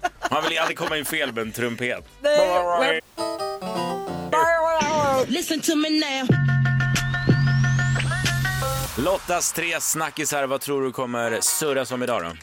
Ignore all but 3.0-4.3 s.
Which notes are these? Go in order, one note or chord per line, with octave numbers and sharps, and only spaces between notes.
E4 A4 D#5 E5
G4 D#5
F#3 A3
F3 B3 C5 A#5 B5
G4
F2 D3